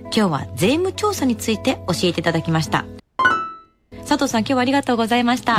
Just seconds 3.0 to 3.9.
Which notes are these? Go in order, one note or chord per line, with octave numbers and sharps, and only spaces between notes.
C6
F#6
E6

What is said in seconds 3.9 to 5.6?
佐藤さん今日はありがとうございました。